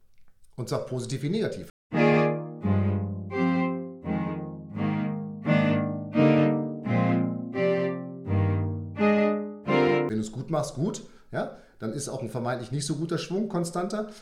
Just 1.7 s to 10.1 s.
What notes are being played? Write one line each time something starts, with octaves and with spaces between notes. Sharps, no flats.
D#3 A#3 F4 G#4 D5
G2 F3 G#3
F3 C4 G4 C5
F2 D#3 G#3
G#2 D#3 A#3
G#2 D#3 A#3 D4
D3 G3 A#3 D#4
A#2 F3 G#3 C4
C3 F3 C4 G4 D5
G2 D#3 A#3
G#3 D4 G#4 D#5
D3 G3 C4 F4 A#4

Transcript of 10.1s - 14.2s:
Wenn du es gut machst, gut, ja, dann ist auch ein vermeintlich nicht so guter Schwung konstanter.